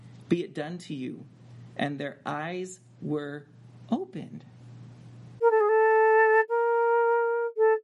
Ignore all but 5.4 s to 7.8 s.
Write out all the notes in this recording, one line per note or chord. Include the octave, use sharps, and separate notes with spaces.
A#4
A4
G#4
A4
A#4
A4